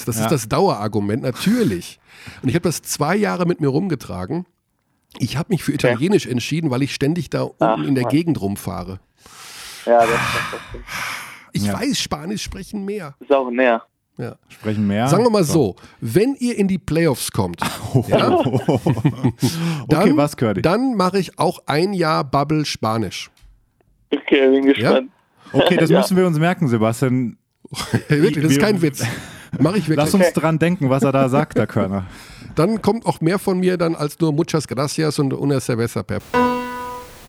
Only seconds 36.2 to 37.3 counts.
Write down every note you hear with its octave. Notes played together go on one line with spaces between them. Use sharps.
B3